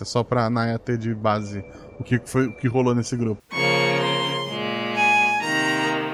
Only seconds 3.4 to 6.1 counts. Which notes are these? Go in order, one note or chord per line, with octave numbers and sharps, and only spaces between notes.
C#3 F3 A#3 C#6
C6
A#2 G#3
G#5
C3 D#3 A#3 A#5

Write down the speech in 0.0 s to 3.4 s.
Só pra Naya ter de base o que foi o que rolou nesse grupo.